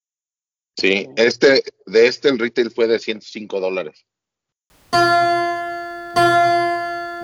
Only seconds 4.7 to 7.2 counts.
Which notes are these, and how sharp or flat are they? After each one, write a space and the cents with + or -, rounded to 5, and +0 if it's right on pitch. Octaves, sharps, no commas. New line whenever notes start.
F4 -20
F4 -20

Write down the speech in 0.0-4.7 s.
Sí, este, de este el retail fue de 105 dólares.